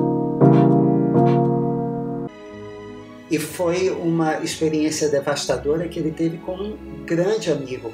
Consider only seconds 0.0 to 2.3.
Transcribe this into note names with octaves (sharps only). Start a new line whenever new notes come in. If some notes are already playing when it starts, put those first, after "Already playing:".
Already playing: C#3 F3 A#3 D#4
C#3 E3 G3 A#3
C#3 F3 A#3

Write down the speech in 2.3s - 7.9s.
E foi uma experiência devastadora que ele teve com um grande amigo.